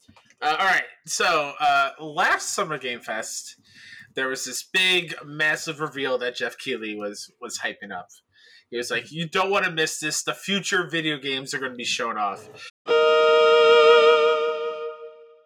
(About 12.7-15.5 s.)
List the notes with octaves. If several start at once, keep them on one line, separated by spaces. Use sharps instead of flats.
A#4 D#5